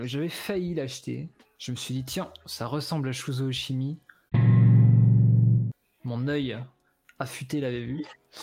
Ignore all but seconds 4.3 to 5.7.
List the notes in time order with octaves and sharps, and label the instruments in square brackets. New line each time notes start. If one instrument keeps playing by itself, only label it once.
[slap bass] A#2 C#3 E3 F#3